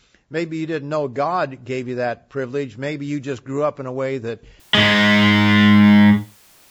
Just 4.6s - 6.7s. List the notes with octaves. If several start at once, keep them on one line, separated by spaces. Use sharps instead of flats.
G#2 G#3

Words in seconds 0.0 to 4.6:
maybe you didn't know God gave you that privilege. Maybe you just grew up in a way that